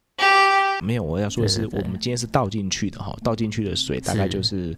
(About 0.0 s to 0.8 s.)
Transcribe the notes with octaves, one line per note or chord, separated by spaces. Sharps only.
G4